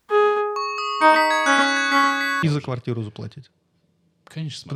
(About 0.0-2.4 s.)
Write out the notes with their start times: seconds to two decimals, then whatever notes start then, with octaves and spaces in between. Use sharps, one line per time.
0.10 G#4
0.56 C#6
0.78 D#6
1.01 D#4 C#7
1.16 B6
1.31 G#6
1.46 C#4 F#6
1.62 C#6
1.77 G#6
1.92 C#4 B6
2.21 B6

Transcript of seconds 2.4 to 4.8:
И за квартиру заплатить. Конечно смогу.